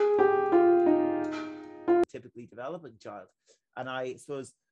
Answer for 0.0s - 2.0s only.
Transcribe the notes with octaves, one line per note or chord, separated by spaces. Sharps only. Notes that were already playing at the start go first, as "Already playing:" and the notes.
Already playing: G#4
G4
F4
D#4
F4